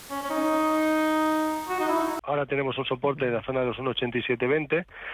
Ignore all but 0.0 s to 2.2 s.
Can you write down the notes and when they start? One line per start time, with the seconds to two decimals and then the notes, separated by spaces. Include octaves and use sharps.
0.11 C#4
0.23 C#4
0.30 D#4
1.69 F#4
1.80 D#4
1.89 E4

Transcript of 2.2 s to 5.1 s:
Ahora tenemos un soporte en la zona de los 1,87,20,